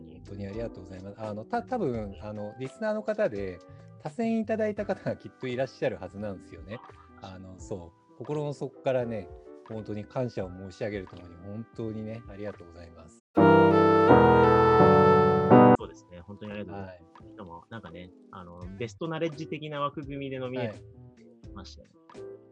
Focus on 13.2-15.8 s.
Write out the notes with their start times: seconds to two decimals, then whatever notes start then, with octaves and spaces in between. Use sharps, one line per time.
13.37 G2 E3 G3 A#4
13.73 A4
14.08 E2 B2 G#3 B3 A#4
14.44 A4
14.79 G2 D3 F#3
15.51 B2 G3 B3 D#4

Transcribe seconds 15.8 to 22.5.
そうですね、本当にありがとうございはい。ます。しかも、なんかね、あの、ベストナレッジ的な枠組みでノミネートしましたよね。